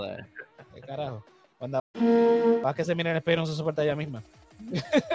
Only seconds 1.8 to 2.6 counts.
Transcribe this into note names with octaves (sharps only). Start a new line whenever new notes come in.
A#3